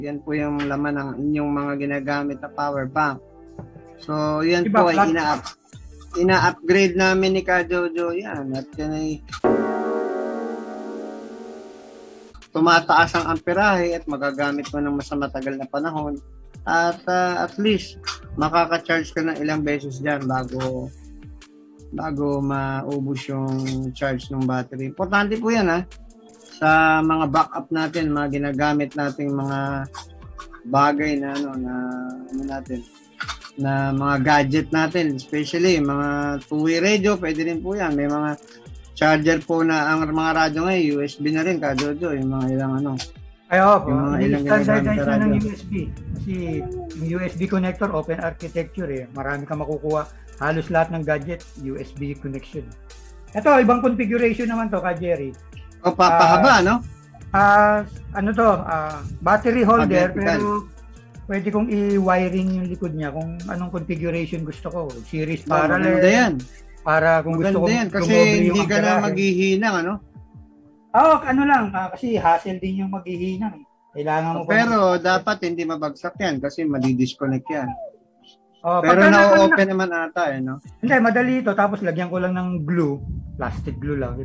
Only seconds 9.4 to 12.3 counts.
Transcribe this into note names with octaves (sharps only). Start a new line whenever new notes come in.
A3 A#3 C#4 D#4 F#4 G4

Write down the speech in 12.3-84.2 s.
tumataas ang amperahe at magagamit mo ng mas matagal na panahon at ah, at least makaka-charge ka ng ilang beses diyan bago bago maubos yung charge ng battery. Importante po yan ha sa mga backup natin, mga ginagamit nating mga bagay na ano na ano natin na mga gadget natin, especially mga two-way radio, pwede rin po yan. May mga charger po na ang mga radyo ngayon, USB na rin, kadodo, yung mga ilang ano. Ay, oo. Yung mga ilang ginagamit na ng radyo. USB. Kasi yung USB connector, open architecture eh. Marami ka makukuha. Halos lahat ng gadget, USB connection. Ito, ibang configuration naman to, ka Jerry. O papahaba, no? Ah, ano to, ah, battery holder, Vertical. pero pwede kong i-wiring yung likod niya kung anong configuration gusto ko. Series Oh, parallel. maganda yan. Para kung gusto Maganda ko yan. Kasi yung hindi ka na amperahe. maghihinang, ano? Oo, ano lang, ah, kasi hassle din yung maghihinang. eh. Kailangan mo Pero dapat hindi mabagsak yan kasi madi-disconnect yan. Oh, Pero pagka na- na-open naman ata, eh, no? Hindi, madali ito. Tapos lagyan ko lang ng glue. Plastic glue lang.